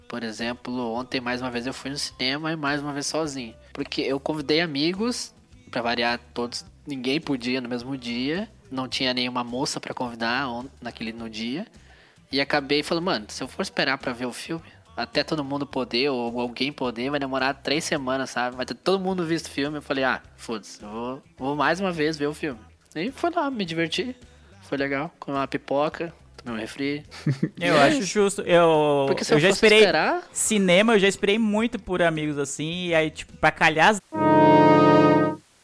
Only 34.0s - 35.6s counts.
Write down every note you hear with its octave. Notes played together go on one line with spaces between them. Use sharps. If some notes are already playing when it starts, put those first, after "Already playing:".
G#2 D3 F3 D#4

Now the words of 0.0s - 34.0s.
Por exemplo, ontem mais uma vez eu fui no cinema e mais uma vez sozinho. Porque eu convidei amigos, pra variar todos, ninguém podia no mesmo dia. Não tinha nenhuma moça pra convidar on- naquele no dia. E acabei falando, mano, se eu for esperar pra ver o filme, até todo mundo poder, ou alguém poder, vai demorar três semanas, sabe? Vai ter todo mundo visto o filme. Eu falei, ah, foda-se, eu vou, vou mais uma vez ver o filme. E fui lá, me diverti. Foi legal. Comi uma pipoca, tomei um refri. Eu acho justo. Eu, Porque se eu eu, já esperei. esperar, Cinema, eu já esperei muito por amigos assim, e aí, tipo, pra calhar as